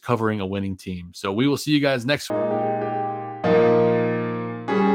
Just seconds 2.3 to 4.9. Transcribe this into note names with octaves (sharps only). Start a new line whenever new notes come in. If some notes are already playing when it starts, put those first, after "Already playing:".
Already playing: A#2 G#3 D#4
G4
G4
A#2 F3 A#3 D#4
G3 C#4 G#4